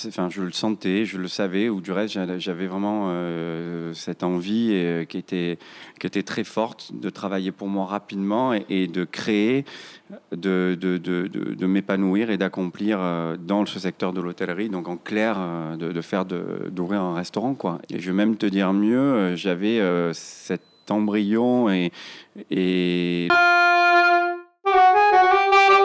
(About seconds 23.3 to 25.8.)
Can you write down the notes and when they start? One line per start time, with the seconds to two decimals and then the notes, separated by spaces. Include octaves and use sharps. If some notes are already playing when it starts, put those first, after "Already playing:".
Already playing: F4
24.66 G4
24.74 F#4
24.93 G#4
25.12 F#4
25.23 F#4
25.32 G4
25.51 G4
25.69 G4